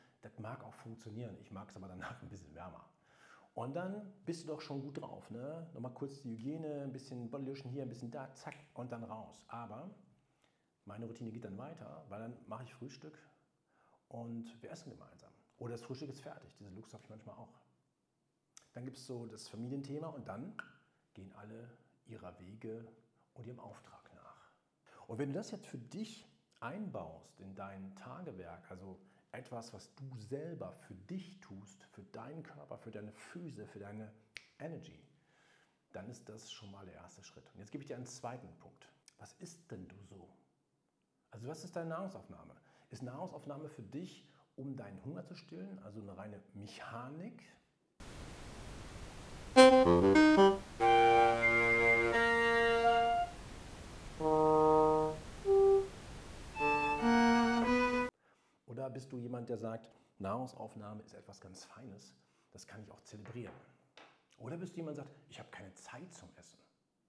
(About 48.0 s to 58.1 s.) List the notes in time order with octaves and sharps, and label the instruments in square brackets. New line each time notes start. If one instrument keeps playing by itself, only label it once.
[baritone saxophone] C4
C4
F2
G2
D#4
G3
[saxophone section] A#2 [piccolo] G5
[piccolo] C7
[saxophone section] A#3 [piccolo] A#6
[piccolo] F5
[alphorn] D#3
G4
[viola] D3 A5
A#3 F#5
B3 B4